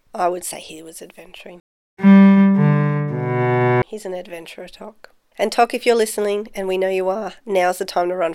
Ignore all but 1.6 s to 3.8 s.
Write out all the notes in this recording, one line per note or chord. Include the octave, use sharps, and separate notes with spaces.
G3
D3
B2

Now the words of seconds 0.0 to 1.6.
I would say he was adventuring.